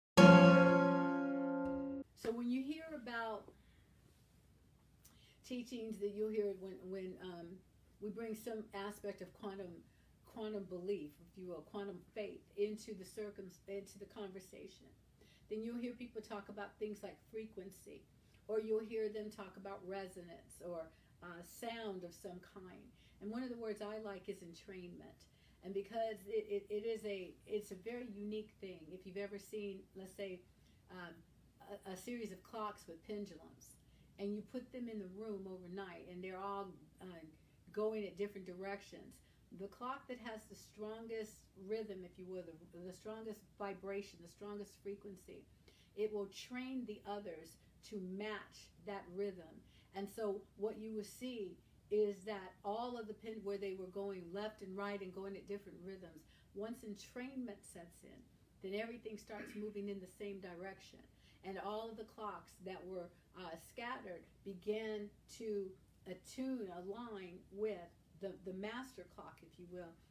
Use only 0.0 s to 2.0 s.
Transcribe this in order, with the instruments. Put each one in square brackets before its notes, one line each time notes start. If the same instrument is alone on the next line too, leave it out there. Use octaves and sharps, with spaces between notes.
[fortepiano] F3 [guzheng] C#4 C#5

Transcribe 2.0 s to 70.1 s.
So when you hear about teachings that you'll hear when, when um, we bring some aspect of quantum quantum belief, if you will, quantum faith into the circum into the conversation then you'll hear people talk about things like frequency, or you'll hear them talk about resonance or uh, sound of some kind. And one of the words I like is entrainment. And because it, it, it is a it's a very unique thing. If you've ever seen, let's say, um, a, a series of clocks with pendulums, and you put them in the room overnight, and they're all uh, going at different directions the clock that has the strongest rhythm, if you will, the, the strongest vibration, the strongest frequency, it will train the others to match that rhythm. And so what you will see is that all of the pin where they were going left and right and going at different rhythms, once entrainment sets in, then everything starts moving in the same direction. And all of the clocks that were uh, scattered began to attune, align with the, the master clock, if you will,